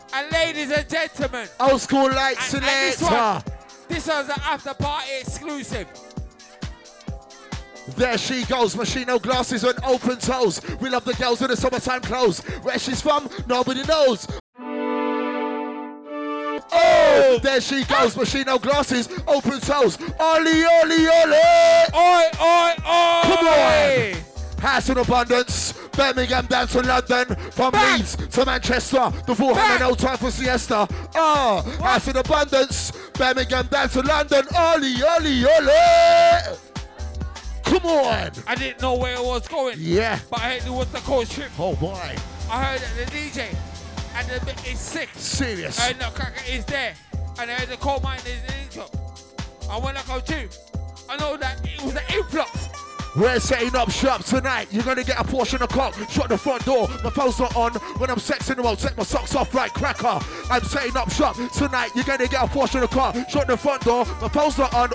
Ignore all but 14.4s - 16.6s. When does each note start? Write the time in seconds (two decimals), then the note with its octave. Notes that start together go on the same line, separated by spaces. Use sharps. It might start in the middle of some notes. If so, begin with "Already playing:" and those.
14.59 B3 D4 A4
16.08 D4 A4 D5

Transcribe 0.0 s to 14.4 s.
And ladies and gentlemen, Old school light And- and this selector. this was an after party exclusive. There she goes, Moschino glasses and open toes. We love the girls with the summertime clothes. Where she's from, nobody knows.